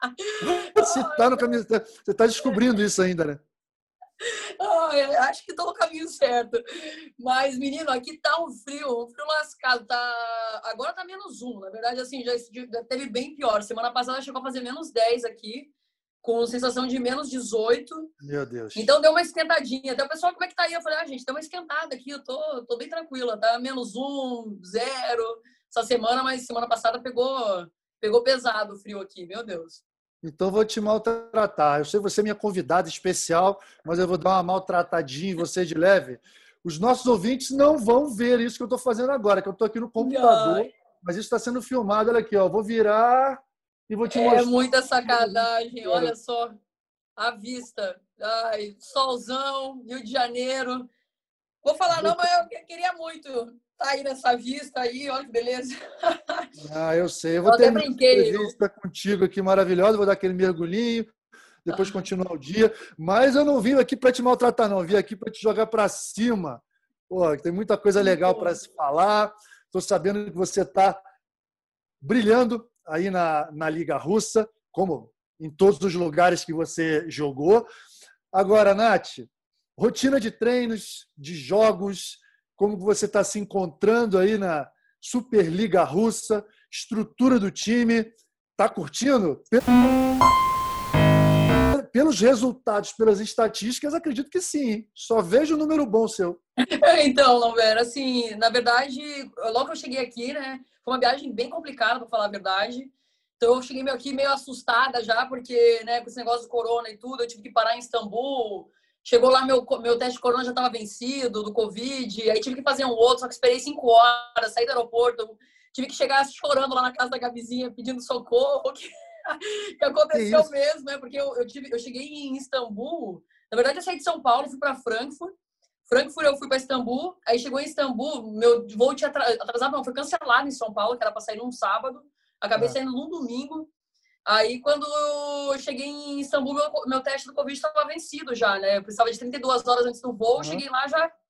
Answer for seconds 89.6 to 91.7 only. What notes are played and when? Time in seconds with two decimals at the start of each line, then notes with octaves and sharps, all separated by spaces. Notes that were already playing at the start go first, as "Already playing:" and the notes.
89.67 B3
89.82 C4
90.21 C6
90.94 G#1
91.49 C2